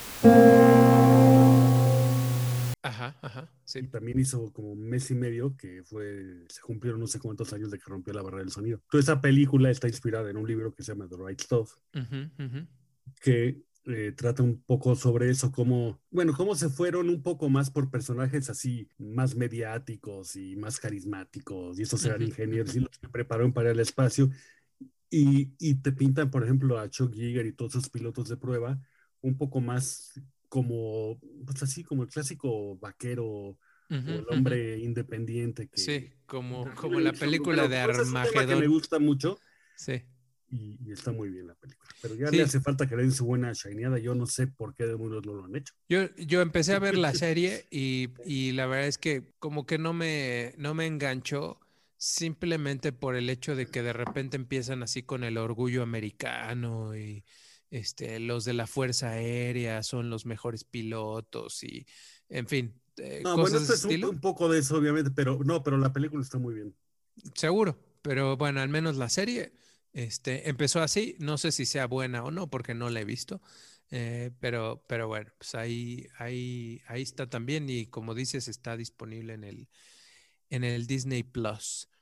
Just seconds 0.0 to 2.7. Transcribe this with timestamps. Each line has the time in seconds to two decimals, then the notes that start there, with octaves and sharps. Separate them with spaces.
0.24 B2 A#3 C4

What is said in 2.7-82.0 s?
Ajá, ajá. Y Sí. también hizo como un mes y medio que fue, se cumplieron no sé cuántos años de que rompió la barrera del sonido. Toda esa película está inspirada en un libro que se llama The Right Stuff, que eh, trata un poco sobre eso, cómo, bueno, cómo se fueron un poco más por personajes así, más mediáticos y más carismáticos, y esos eran ingenieros y los que prepararon para el espacio, y, y te pintan, por ejemplo, a Chuck Yeager y todos sus pilotos de prueba, un poco más como, pues así, como el clásico vaquero o el hombre independiente que... Sí, como, como la película de pues es que me Armagedón. gusta mucho Sí. y, y está muy bien la película. Pero ya Sí. le hace falta que le den su buena shineada. Yo no sé por qué demonios no lo han hecho. Yo, yo empecé a ver la serie y, y la verdad es que como que no me, no me enganchó simplemente por el hecho de que de repente empiezan así con el orgullo americano y este, los de la Fuerza Aérea son los mejores pilotos y en fin, eh, No, bueno, cosas esto de es un poco de eso, obviamente, pero no, pero la película está muy bien. Seguro, pero bueno, al menos la serie este, empezó así. No sé si sea buena o no, porque no la he visto. eh, pero, pero bueno, pues ahí, ahí, ahí está también. Y como dices, está disponible en el, en el Disney Plus.